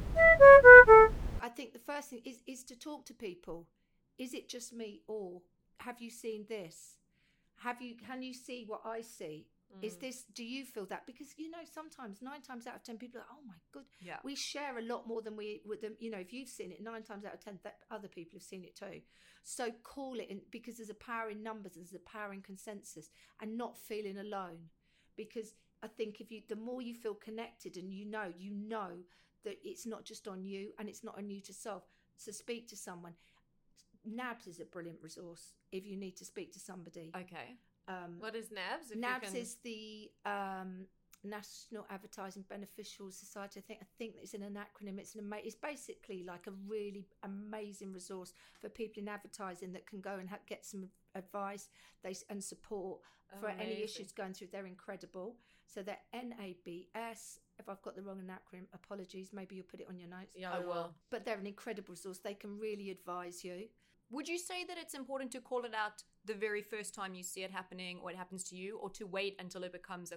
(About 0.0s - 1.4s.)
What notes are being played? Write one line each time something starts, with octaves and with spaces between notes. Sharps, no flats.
E5
C#5
B4
A4